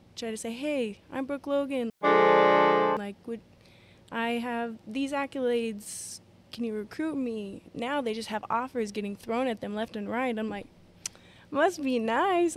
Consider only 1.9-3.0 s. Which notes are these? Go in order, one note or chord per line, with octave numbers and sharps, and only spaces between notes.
D3 F3 G#3 D4 A4 C5